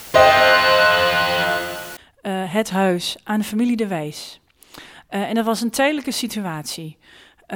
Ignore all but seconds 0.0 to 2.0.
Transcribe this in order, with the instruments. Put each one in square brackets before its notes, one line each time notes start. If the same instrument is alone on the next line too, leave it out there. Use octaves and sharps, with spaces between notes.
[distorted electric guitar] F4 A4 [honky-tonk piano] C5 D#5 G5 [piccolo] F#6